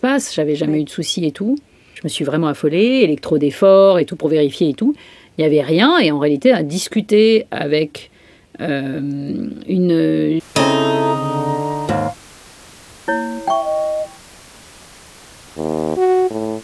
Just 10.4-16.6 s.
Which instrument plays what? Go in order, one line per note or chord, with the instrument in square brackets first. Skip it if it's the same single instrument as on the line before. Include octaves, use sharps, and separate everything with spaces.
[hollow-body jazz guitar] C#3 C4 [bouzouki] D#4 [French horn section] E4 A4 [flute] A#5
[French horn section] D3
[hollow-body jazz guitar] D#2 G#2 [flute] F5
[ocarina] A#3 [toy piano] E4 C#5
[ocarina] E5 [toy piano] G5 C#6
[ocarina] D#5
[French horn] D#2
F#4
A2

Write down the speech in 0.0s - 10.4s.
passe? J'avais jamais eu de soucis et tout. Je me suis vraiment affolée, électro d'effort et tout pour vérifier et tout. Il n'y avait rien et en réalité à discuter avec une